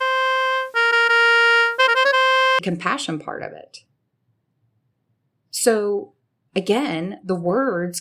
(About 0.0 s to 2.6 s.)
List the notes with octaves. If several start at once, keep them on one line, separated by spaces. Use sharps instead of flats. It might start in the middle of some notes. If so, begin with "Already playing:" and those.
Already playing: C5
A#4
A#4
A#4
C5
A#4
C5
C#5
C5